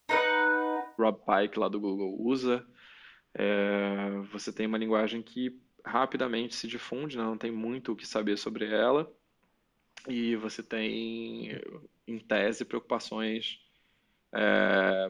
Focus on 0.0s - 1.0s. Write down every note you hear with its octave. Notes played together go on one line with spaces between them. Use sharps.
D#4 B4 F#5